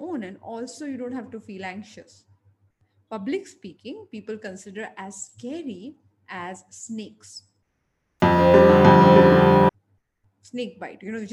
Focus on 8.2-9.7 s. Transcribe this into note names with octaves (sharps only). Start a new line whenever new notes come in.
F2
C4
G3
D3
F2
C4
G3
D3